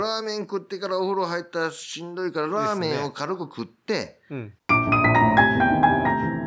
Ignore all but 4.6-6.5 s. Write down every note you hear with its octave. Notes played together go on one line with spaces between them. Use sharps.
A#1 D6 D7
A#1
D#6 D#7
A#1 B6
A#5 A#6
A2
C3 G#5 G#6
E2
G5 G6
D#3
G#5 G#6
C3
A3 A#5 A#6
E3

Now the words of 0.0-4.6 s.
ラーメン食ってからお風呂入ったらしんどいから、ラーメンを軽く食って、うん。